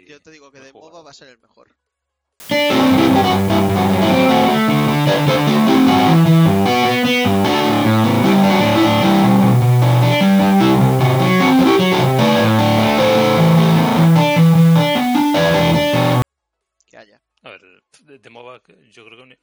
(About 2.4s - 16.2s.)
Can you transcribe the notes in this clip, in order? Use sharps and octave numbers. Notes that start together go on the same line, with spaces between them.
D4
C4 F#4 A4
G2
E4 G4
G2
G4
F#4
G2
G2 E4
G2
F#4
F#3
E4
C4
A3 F#4
A3
D3
D3
D3 B4 D5
D3 A4 C5
A3 F#4 A4
C4 E4 G4
G2 F#4
E3
E3
G2
B3 F#4
B3
B3
G2
D4 F#4 A4
A2
A2
B3
G3 E4 G4
D4
F#4
A2
E4
D4
G3 E4
B2
B2
B2
D4
D4
G3
G3
C3 E4
C3
C3 F#4
F#3
C4 F#4
F#3
E4 G4
F#3
F#4 A4
C3
A3 B4 D5
A2
D4
A3
A2 A4 C5
A3
E3
A3
B3
E3
D4
E3
E3
D4
B3
D4
E2 B4 D5
D4
D4
B2